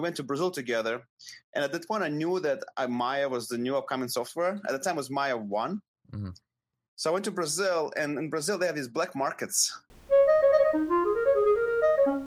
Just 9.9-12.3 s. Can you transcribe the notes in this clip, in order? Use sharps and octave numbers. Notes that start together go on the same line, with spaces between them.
C#5
D#5
C#5
D#5
C#5
D#5
D#4
F4
G#4
A#4
C#5
G#4
G#4
A#4
A#4
D#5
C#5
C#4